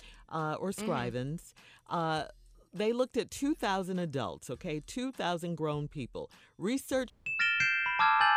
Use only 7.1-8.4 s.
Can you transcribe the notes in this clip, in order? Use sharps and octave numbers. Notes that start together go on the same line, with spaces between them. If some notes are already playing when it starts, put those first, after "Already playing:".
E7
F6 A6 A#6 D7 E7 G7
G6 C7 D7 E7
B5
A5 D6 E6 F6 G#6
G#5 E6 G6 A6 F#7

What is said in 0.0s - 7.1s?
Uh, or Scrivens. Uh, they looked at 2,000 adults, okay? 2,000 grown people. Research